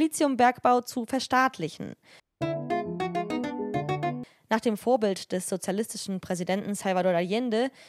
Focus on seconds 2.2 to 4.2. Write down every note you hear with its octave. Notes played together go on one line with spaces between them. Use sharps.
D3 E4
B3
G#3 F4
F3
F3 F#4
G#3 F4
B3 D#4
B3 D4
G#3
D3 F4
D3 F#4
B3 F4